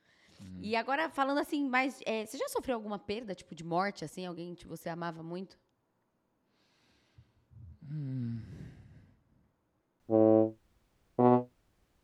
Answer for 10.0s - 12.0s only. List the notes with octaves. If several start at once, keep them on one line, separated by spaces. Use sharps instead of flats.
A2
B2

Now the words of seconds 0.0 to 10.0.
Hum. E agora, falando assim, mas é, você já sofreu alguma perda, tipo, de morte, assim? Alguém que você amava muito? Hum.